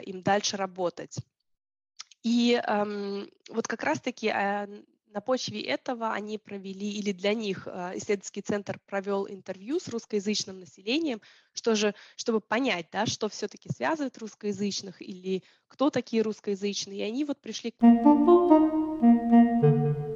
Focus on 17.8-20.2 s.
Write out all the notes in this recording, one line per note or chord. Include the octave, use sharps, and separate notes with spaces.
A#3
D4
F4
D#4
A#3
A#3
D3
D3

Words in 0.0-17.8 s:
им дальше работать. И эм, вот как раз-таки э, на почве этого они провели, или для них э, исследовательский центр провел интервью с русскоязычным населением, что же, чтобы понять, да, что все-таки связывает русскоязычных или кто такие русскоязычные. И они вот пришли к